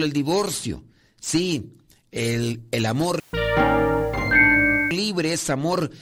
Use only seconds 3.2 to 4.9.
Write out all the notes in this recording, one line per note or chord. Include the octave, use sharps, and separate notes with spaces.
A1 A#4 D5
D#3 A#3 C#4
G1 C#2 G#2 C7
D4 G6 C7 C#7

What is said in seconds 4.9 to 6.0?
libre es amor